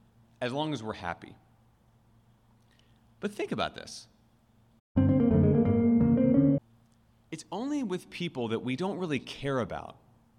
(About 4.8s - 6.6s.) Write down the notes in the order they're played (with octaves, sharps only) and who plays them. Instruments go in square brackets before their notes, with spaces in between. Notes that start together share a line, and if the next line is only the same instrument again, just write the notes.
[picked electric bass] G2 D3 C4
C4
A#3
F#2 D3 A3
G#3
A#3
G#2 A#3
E2 C#3 A#3
C4
D3 C#4